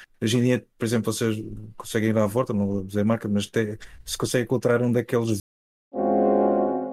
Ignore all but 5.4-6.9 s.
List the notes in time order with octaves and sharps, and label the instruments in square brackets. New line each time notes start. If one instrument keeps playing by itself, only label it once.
[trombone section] E2 G#3 C4 C#4 F4 F#4